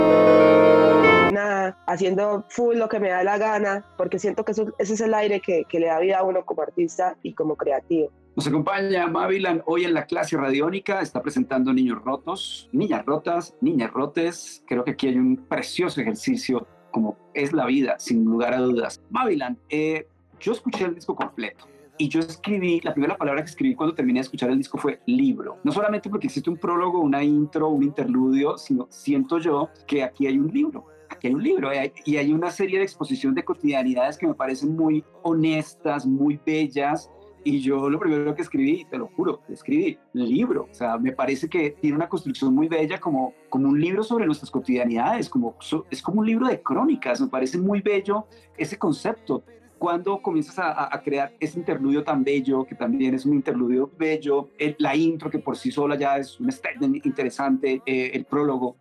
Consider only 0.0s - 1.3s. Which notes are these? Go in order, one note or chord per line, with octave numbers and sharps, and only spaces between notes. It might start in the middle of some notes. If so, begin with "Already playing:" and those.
Already playing: A2 F3 A3 C4 D#4
B4
B4
A#4
F#2 C#3 F3 A#3 A4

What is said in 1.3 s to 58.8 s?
nada, haciendo full lo que me da la gana, porque siento que eso, ese es el aire que, que le da vida a uno como artista y como creativo. Nos acompaña Mavilan hoy en la clase radiónica, está presentando Niños Rotos, Niñas Rotas, Niñas Rotes. Creo que aquí hay un precioso ejercicio como es la vida, sin lugar a dudas. Mavilan, eh, yo escuché el disco completo y yo escribí, la primera palabra que escribí cuando terminé de escuchar el disco fue libro. No solamente porque existe un prólogo, una intro, un interludio, sino siento yo que aquí hay un libro. Aquí hay un libro y hay una serie de exposición de cotidianidades que me parecen muy honestas, muy bellas, y yo lo primero que escribí, te lo juro, escribí libro. O sea, me parece que tiene una construcción muy bella como, como un libro sobre nuestras cotidianidades, como, es como un libro de crónicas. Me parece muy bello ese concepto cuando comienzas a, crear ese interludio tan bello, que también es un interludio bello, la intro que por sí sola ya es un statement interesante, eh, el prólogo,